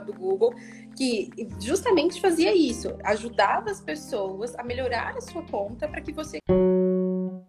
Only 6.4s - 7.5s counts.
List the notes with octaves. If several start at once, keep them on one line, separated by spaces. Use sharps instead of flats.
F#3